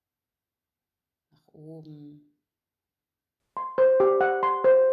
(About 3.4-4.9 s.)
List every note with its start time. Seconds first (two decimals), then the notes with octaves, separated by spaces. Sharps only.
3.57 C6
3.78 C5
4.00 G4
4.21 F#5
4.43 C6
4.64 C5